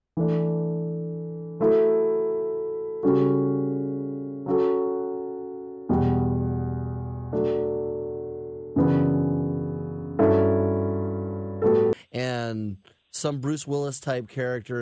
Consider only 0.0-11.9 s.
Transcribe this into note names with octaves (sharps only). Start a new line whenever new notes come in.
E3 A3 D4
F#3 A3 E4 A4
C#3 G3 C#4 F#4 A4
F#3 C#4 F#4 A4
E2 B2 G3
F#3 A3 D4
F#2 C#3 E3 B3 D4
G2 F#3 C#4 E4 A4
A2 G3 B3 F#4 A4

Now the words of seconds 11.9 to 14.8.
and some Bruce Willis type character